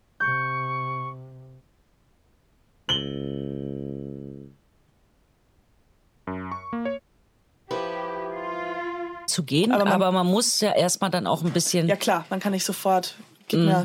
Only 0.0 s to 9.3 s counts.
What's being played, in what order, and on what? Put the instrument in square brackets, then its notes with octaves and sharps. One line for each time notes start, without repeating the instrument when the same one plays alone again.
[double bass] C3 [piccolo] C#6 [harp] G6
[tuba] C#2 [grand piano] F#7 G7
[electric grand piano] F#2
C#6
A#3
C#5
[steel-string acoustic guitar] F3 E4 B4 [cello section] G4
[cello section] F4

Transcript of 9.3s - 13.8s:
zu gehen, aber Aber man, man- muss ja erstmal dann auch ein bisschen. Ja klar, man kann nicht sofort, gib mir